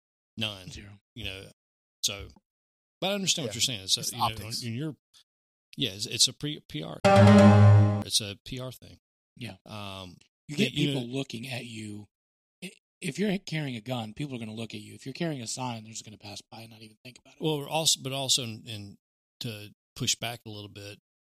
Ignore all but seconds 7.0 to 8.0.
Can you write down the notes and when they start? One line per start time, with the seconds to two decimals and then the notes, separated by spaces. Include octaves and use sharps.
7.05 G3
7.16 G#2
7.27 G#3
7.38 G#2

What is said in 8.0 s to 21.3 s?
It's a PR thing. Yeah. Um. You get You know- people looking at you. If you're carrying a gun, people are going to look at you. If you're carrying a sign, they're just going to pass by and not even think about it. Well, we're also, but also, in, in to push back a little bit,